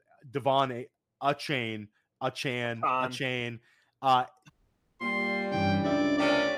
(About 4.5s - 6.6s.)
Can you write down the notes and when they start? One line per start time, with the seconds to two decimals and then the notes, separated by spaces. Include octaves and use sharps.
5.01 A#2 G3 C6
5.52 G2 E3 C#4 G5
5.84 C#2 D4 D5 E5
6.18 C3 A#3 C#4 D5